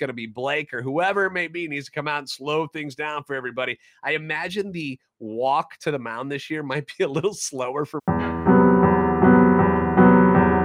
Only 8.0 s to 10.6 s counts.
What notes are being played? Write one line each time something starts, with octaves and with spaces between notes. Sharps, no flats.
E2
C3 F#3 B3
E2
C3 F#3 B3
E2
C3 F#3 B3
E2